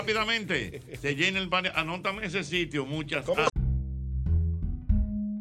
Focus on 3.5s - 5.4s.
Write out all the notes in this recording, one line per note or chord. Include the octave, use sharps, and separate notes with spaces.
C2
E2
B3
G#3